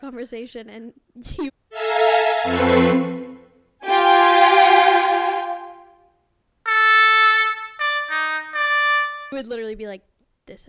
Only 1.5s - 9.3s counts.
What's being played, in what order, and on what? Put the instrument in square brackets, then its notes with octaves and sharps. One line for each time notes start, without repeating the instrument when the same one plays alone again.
[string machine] A4 E5 F5 G#5 A#5
F2 C4 A4 B4 C#6 C7
[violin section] F4 G4 G5 G#5
[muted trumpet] A4
D5
D#4
D5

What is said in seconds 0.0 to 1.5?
conversation, and he